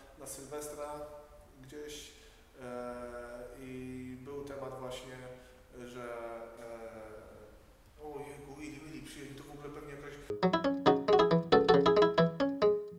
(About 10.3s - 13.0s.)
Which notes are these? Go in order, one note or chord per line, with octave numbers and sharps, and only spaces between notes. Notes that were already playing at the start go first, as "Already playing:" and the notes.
Already playing: G#2
F#3
E4
C#4
C#3 D#4 F#4
G#3 F#4
E4 G#4
E3
C#2 F#4 A4
F#4 A4
C#3
E4 G#4
G#3
E4
E3 E4
C#4
G#3